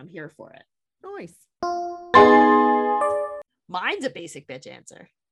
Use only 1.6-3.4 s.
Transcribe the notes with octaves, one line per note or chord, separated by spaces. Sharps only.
F4
B3 D#4 G#4 C6 A6
D5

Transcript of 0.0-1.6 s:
I'm here for it. nice.